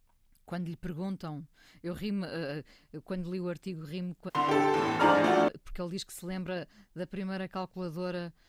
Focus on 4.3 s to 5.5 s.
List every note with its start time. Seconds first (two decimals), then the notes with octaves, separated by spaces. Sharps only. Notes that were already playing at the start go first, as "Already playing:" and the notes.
4.35 C2 D3 C6
4.48 G4 A4
4.74 E2 A2
4.99 G#2 F3 G#4 D5 A#5 F6
5.24 A3 D4 F#4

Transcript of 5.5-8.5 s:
porque ele diz que se lembra da primeira calculadora,